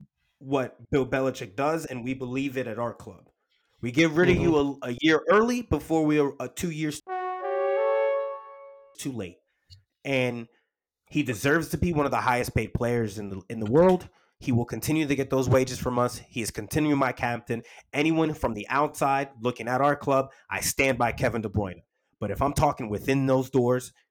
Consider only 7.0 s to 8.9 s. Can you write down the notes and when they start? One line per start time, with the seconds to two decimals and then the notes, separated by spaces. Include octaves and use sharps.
7.08 F#4
7.42 G4 C#5
7.77 A4